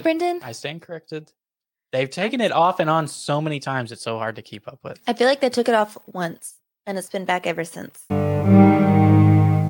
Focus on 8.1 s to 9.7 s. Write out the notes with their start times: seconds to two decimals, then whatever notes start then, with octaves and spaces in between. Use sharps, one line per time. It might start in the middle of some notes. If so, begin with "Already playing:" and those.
Already playing: G2 D3
8.43 G#2 D#3 G3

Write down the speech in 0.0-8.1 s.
Brendan? I stand corrected. They've taken it off and on so many times, it's so hard to keep up with. I feel like they took it off once and it's been back ever since.